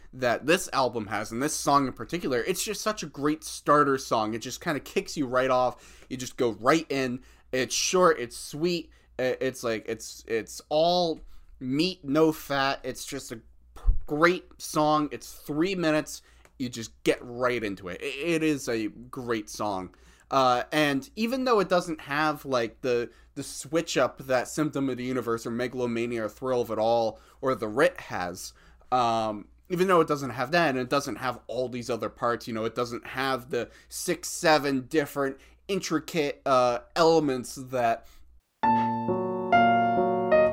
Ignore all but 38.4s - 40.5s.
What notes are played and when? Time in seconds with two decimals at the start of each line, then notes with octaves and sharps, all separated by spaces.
38.63 A#2 A5
39.08 F#3
39.52 A#2 F5
39.97 F#3
40.32 D#5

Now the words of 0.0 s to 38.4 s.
that this album has, and this song in particular, it's just such a great starter song. It just kind of kicks you right off. You just go right in. It's short, it's sweet. It's like it's it's all meat, no fat. It's just a great song. It's three minutes. You just get right into it. It is a great song. Uh, and even though it doesn't have like the the switch up that Symptom of the Universe or Megalomania or Thrill of It All or The Writ has, um, even though it doesn't have that and it doesn't have all these other parts, you know, it doesn't have the six, seven different intricate uh, elements that